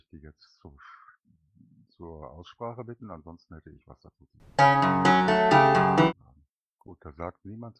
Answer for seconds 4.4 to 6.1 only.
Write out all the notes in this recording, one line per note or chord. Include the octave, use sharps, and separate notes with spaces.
C#3 C#4
F#2
F#3 C#4
A3
C#3 G4
F#2
E3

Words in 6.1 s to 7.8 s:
sagen. Gut, da sagt niemand